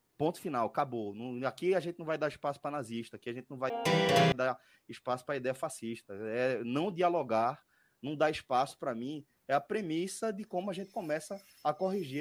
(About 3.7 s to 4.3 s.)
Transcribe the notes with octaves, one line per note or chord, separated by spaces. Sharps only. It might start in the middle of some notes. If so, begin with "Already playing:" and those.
Already playing: A#3 C4
E3 G3
C#3
C3 E3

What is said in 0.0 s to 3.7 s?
Ponto final, acabou. Não, aqui a gente não vai dar espaço para nazista, aqui a gente não vai